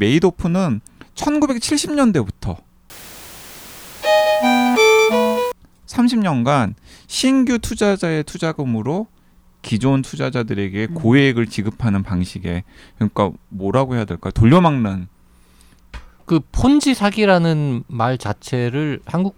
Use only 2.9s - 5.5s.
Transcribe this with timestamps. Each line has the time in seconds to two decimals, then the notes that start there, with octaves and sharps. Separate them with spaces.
4.03 D#5 G#5
4.43 B3 G5
4.77 A4 D6
5.10 A3 B4